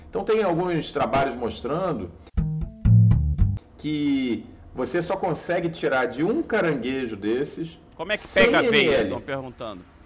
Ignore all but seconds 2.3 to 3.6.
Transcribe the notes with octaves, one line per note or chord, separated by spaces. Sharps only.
D#3
A3
A2 F3
D2
D2 G2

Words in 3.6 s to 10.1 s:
que você só consegue tirar de um caranguejo desses. Como é que pega a veia? Estão perguntando.